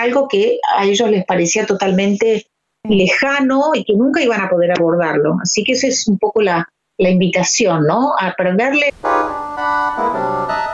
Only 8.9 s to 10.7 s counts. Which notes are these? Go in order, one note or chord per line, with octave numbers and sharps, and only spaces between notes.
D#4 F4 G4 G#4 B4 C#5
D4
D4 F#5 B5
G#3 A#3 B3 E4
C3 F#3 G3 D4
D#5 E5 A5 A#5 F#6